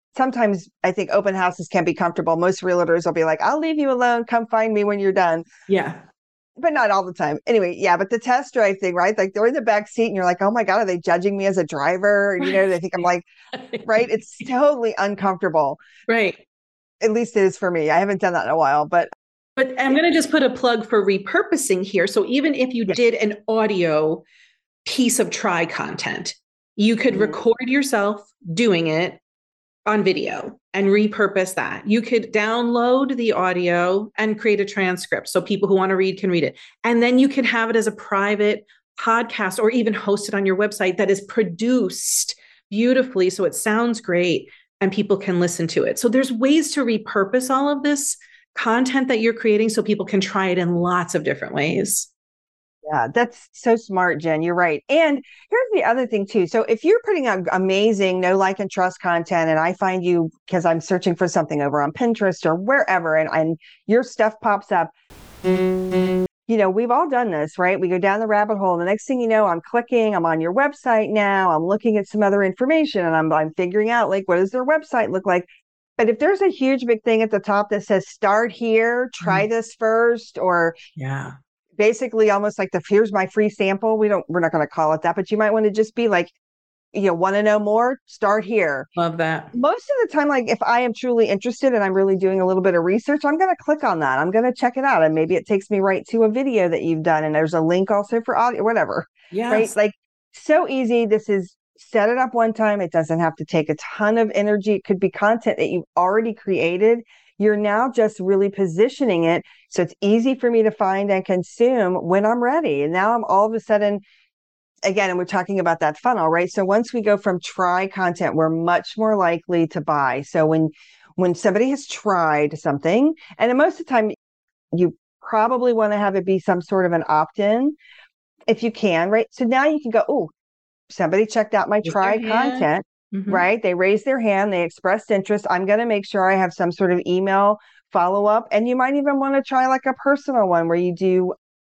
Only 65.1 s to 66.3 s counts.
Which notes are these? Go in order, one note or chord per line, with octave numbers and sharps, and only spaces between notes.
F#3
F#3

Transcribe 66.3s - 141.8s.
you know, we've all done this, right? We go down the rabbit hole. And the next thing you know, I'm clicking, I'm on your website now, I'm looking at some other information and I'm, I'm figuring out like, what does their website look like? But if there's a huge big thing at the top that says start here, try mm. this first, or yeah, basically almost like the here's my free sample. We don't we're not going to call it that, but you might want to just be like, you know, want to know more, start here. Love that. Most of the time, like if I am truly interested and I'm really doing a little bit of research, I'm going to click on that. I'm going to check it out. And maybe it takes me right to a video that you've done. And there's a link also for audio, whatever. Yeah. Right. Like so easy. This is set it up one time. It doesn't have to take a ton of energy. It could be content that you've already created. You're now just really positioning it so it's easy for me to find and consume when I'm ready. And now I'm all of a sudden, again, and we're talking about that funnel, right? So once we go from try content, we're much more likely to buy. So when when somebody has tried something, and most of the time you probably want to have it be some sort of an opt-in if you can, right? So now you can go, oh, somebody checked out my try content, mm-hmm. right? They raised their hand, they expressed interest. I'm going to make sure I have some sort of email follow up. And you might even want to try like a personal one where you do.